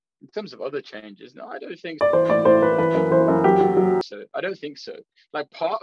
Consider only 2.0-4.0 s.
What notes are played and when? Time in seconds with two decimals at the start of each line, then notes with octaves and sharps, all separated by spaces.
2.01 D5
2.13 E3 C5
2.29 A2 D5
2.45 A2 C5
2.62 E3 B4
2.78 E3 B4
2.94 F#2
3.11 E3 C5
3.28 F#2
3.44 F#3 G4
3.61 F#3
3.77 F#3